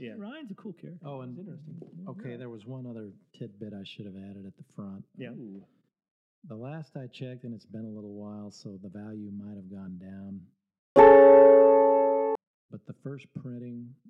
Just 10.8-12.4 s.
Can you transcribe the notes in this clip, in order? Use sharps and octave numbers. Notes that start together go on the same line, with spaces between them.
C#4 G#4 A4